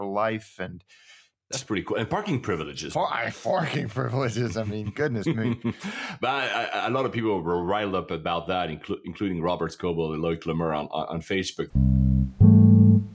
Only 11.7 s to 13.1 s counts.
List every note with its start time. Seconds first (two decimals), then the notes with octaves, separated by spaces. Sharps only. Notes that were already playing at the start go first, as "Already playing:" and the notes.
11.75 C2
12.40 G#2 E3 G3 A3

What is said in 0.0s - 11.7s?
life and that's pretty cool. And parking privileges. Par- parking privileges. I mean, goodness me. but I, I, a lot of people were riled up about that, inclu- including Robert Scoble and Loic Le Meur on, on Facebook.